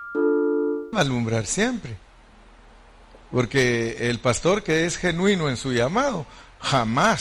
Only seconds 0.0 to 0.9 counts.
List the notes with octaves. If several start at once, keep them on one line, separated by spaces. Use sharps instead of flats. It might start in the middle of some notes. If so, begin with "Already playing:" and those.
Already playing: D6 F6
D4 F4 A4